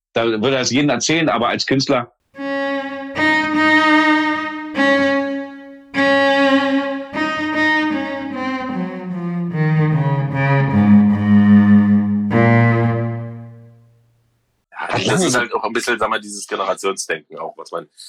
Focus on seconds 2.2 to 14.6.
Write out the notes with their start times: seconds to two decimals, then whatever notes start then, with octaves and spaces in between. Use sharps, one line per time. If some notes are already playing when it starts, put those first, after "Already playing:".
2.38 C#4
3.16 D#4
3.56 D#4
4.75 C#4
5.95 C#4
7.14 D#4
7.54 D#4
7.93 C#4
8.33 C4
8.73 F#3
9.12 F3
9.52 D#3
9.92 C#3
10.32 C#3
10.72 G#2
11.11 G#2
12.31 A#2